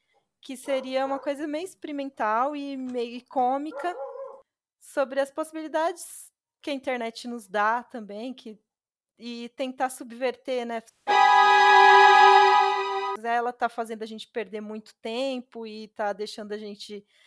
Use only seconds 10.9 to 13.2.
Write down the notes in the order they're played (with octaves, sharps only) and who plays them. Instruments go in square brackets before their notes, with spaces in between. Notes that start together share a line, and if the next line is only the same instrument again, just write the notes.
[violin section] G4 B5 D#6 [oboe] G#5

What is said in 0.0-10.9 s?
que seria uma coisa meio experimental e meio cômica sobre as possibilidades que a internet nos dá também, que e tentar subverter, né?